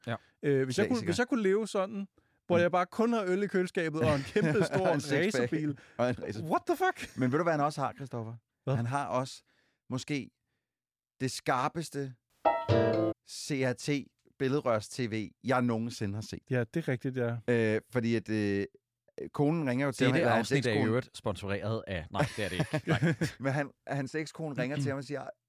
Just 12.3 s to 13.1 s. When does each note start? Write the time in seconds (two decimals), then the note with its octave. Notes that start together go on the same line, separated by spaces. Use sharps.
12.45 E5 A#5 E6
12.69 A2 G3 A#3 E4
12.93 F3